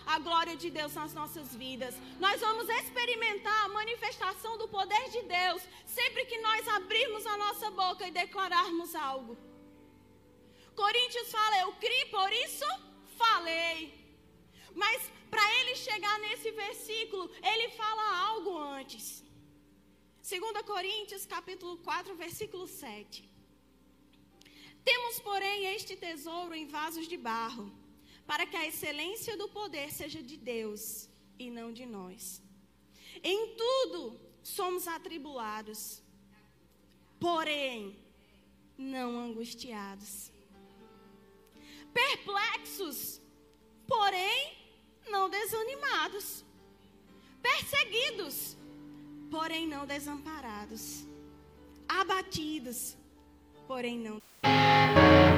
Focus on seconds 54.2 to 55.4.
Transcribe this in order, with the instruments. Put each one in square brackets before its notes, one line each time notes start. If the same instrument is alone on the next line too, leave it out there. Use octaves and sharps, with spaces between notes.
[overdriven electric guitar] C4 G#4
[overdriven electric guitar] F2 D3 [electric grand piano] D#4 C#5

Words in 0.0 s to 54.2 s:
a glória de Deus nas nossas vidas. Nós vamos experimentar a manifestação do poder de Deus sempre que nós abrirmos a nossa boca e declararmos algo. Coríntios fala, eu criei, por isso falei. Mas para ele chegar nesse versículo, ele fala algo antes. 2 Coríntios capítulo 4, versículo 7. Temos, porém, este tesouro em vasos de barro, para que a excelência do poder seja de Deus e não de nós. Em tudo somos atribulados, porém não angustiados. Perplexos, porém não desanimados. Perseguidos, porém não desamparados, abatidos, porém não